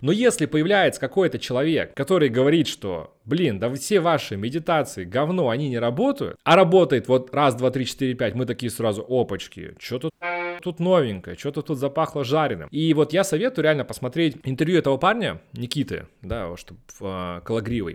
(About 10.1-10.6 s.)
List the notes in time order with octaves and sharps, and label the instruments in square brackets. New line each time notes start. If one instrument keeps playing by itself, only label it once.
[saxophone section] F3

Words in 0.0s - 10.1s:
Но если появляется какой-то человек, который говорит, что блин, да все ваши медитации, говно, они не работают, а работает вот раз, два, три, четыре, пять, мы такие сразу, опачки, что-то